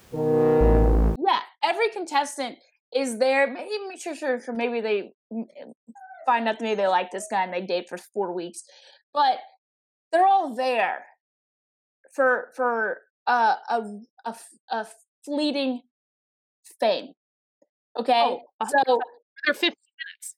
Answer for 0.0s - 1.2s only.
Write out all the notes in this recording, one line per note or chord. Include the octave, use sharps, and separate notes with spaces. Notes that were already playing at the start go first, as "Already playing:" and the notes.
B2 D#3 A#4
A1